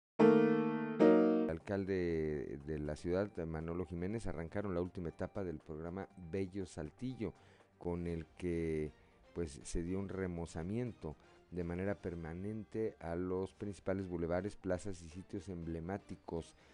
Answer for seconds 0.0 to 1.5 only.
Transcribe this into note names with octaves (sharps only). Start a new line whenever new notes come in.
D#3 A3 A#3
F#3 A#3 D#4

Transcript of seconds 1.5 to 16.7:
alcalde de la ciudad, Manolo Jiménez, arrancaron la última etapa del programa Bello Saltillo, con el que pues se dio un remozamiento de manera permanente a los principales bulevares, plazas y sitios emblemáticos